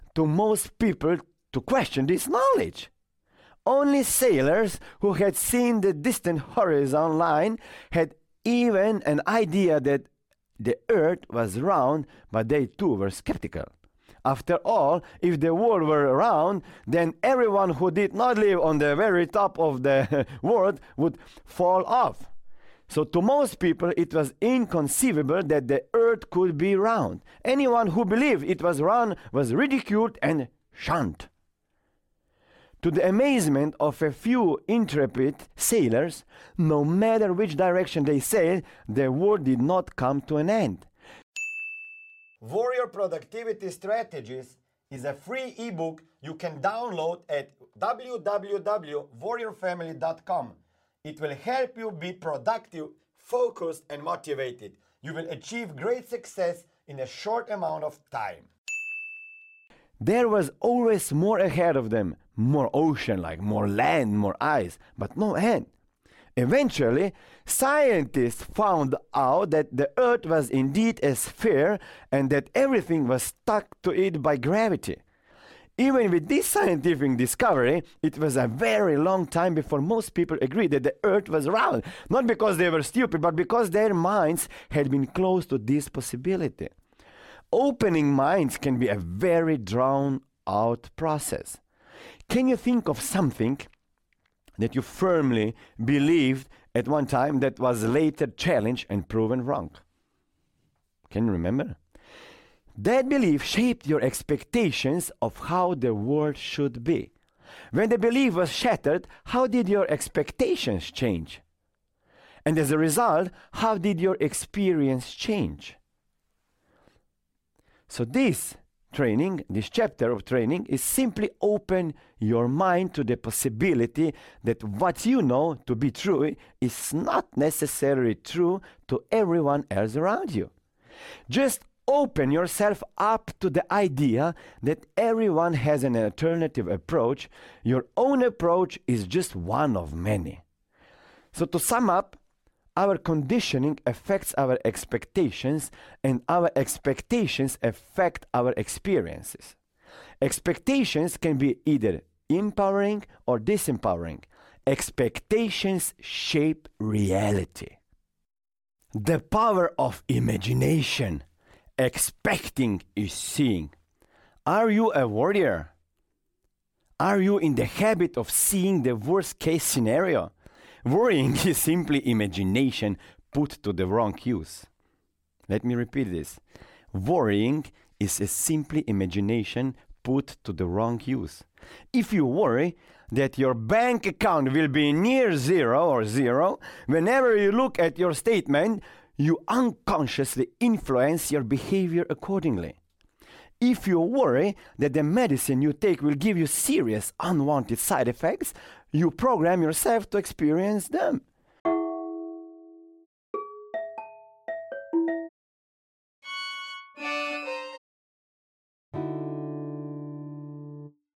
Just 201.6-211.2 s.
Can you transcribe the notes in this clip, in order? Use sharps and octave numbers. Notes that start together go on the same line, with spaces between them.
E4 G#4 E5 F#5 C#6
G#4
E5
A5
E5
C#5
E4
E5
C#6 F#6
D4 D5 F#5 E6 D#7
C5 A#5
D3 D#4 E4 F#4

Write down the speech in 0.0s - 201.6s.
to most people to question this knowledge. Only sailors who had seen the distant horizon line had even an idea that the earth was round, but they too were skeptical. After all, if the world were round, then everyone who did not live on the very top of the world would fall off. So, to most people, it was inconceivable that the earth could be round. Anyone who believed it was round was ridiculed and shunned. To the amazement of a few intrepid sailors, no matter which direction they sailed, the war did not come to an end. Warrior Productivity Strategies is a free ebook you can download at www.warriorfamily.com. It will help you be productive, focused, and motivated. You will achieve great success in a short amount of time. There was always more ahead of them, more ocean, like more land, more ice, but no end. Eventually, scientists found out that the Earth was indeed a sphere and that everything was stuck to it by gravity. Even with this scientific discovery, it was a very long time before most people agreed that the Earth was round, not because they were stupid, but because their minds had been closed to this possibility opening minds can be a very drawn out process. Can you think of something that you firmly believed at one time that was later challenged and proven wrong? Can you remember? That belief shaped your expectations of how the world should be. When the belief was shattered, how did your expectations change? And as a result, how did your experience change? So this training, this chapter of training is simply open your mind to the possibility that what you know to be true is not necessarily true to everyone else around you. Just open yourself up to the idea that everyone has an alternative approach. Your own approach is just one of many. So to sum up, our conditioning affects our expectations, and our expectations affect our experiences. Expectations can be either empowering or disempowering. Expectations shape reality. The power of imagination. Expecting is seeing. Are you a warrior? Are you in the habit of seeing the worst case scenario? Worrying is simply imagination put to the wrong use. Let me repeat this. Worrying is a simply imagination put to the wrong use. If you worry that your bank account will be near zero or zero, whenever you look at your statement, you unconsciously influence your behavior accordingly. If you worry that the medicine you take will give you serious unwanted side effects, you program yourself to experience them.